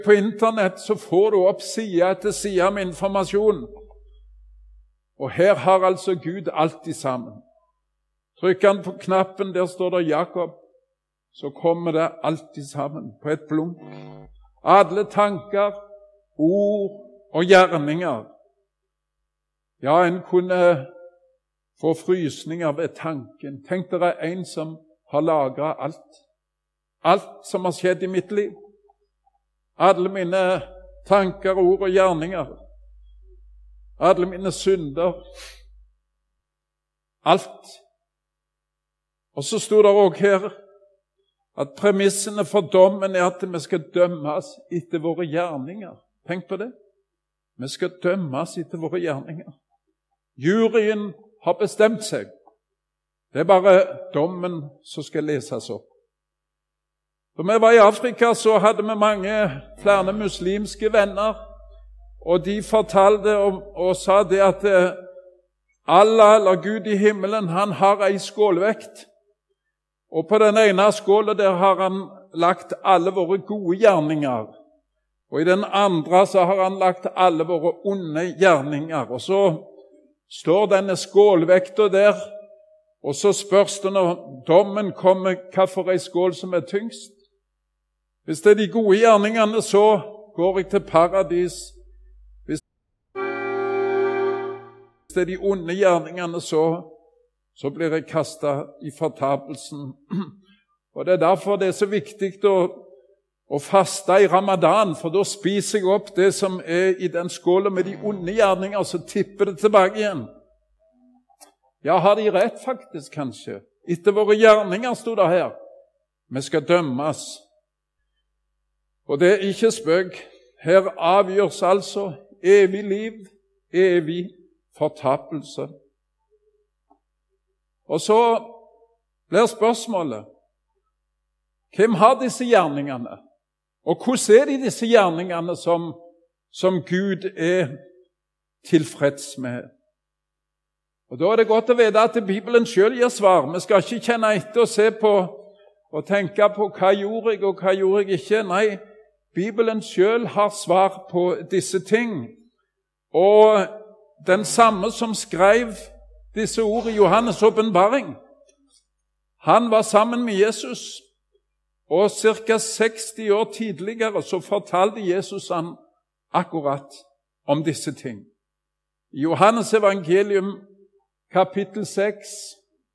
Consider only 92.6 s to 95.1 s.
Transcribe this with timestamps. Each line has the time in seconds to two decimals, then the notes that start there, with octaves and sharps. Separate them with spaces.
93.16 A#2 C#4 G4